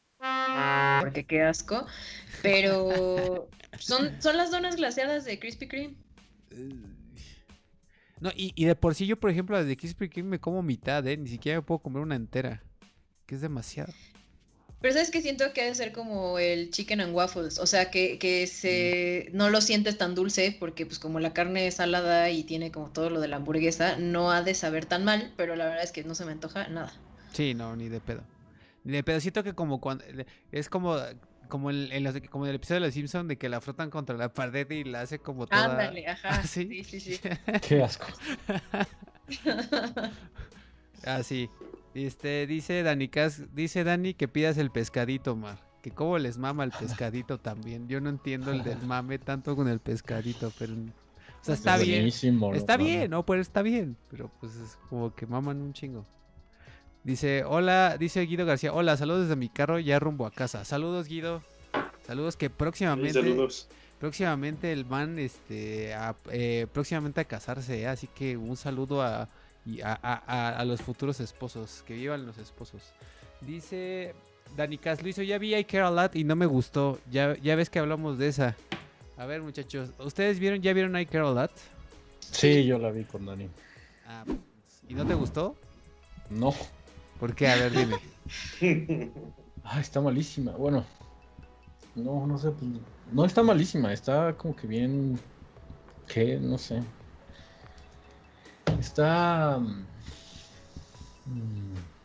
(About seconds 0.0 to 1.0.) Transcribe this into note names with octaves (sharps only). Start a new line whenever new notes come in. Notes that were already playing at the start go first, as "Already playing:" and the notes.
C4
C#3